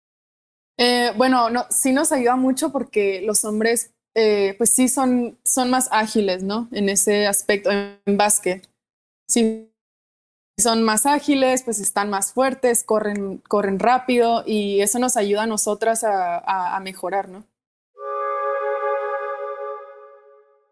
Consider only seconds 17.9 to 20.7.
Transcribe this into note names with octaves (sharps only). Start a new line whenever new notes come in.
G#4 B4 C#5 D6